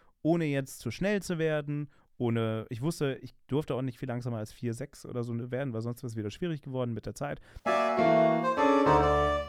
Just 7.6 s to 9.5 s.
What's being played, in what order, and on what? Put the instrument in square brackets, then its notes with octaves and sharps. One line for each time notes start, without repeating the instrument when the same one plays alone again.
[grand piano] A#3 F#4 [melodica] D5 E5 G#5
[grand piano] E3 A#3 F#4 [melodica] A3
[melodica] C5
[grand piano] C#4 D4 G#4 [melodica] A4 D5
[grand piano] D2 D3 [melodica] D#4 C5 D5
[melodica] D5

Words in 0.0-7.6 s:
Ohne jetzt zu schnell zu werden, ohne, ich wusste, ich durfte auch nicht viel langsamer als 4,6 oder so werden, weil sonst wäre es wieder schwierig geworden mit der Zeit.